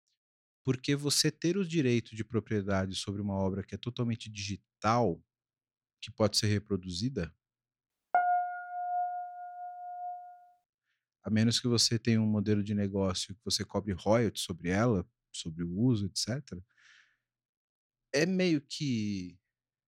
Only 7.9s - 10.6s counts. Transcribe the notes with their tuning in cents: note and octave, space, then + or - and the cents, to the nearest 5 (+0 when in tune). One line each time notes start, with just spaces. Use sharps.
F5 +40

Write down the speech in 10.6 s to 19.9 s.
a menos que você tenha um modelo de negócio que você cobre royalties sobre ela, sobre o uso, etc., é meio que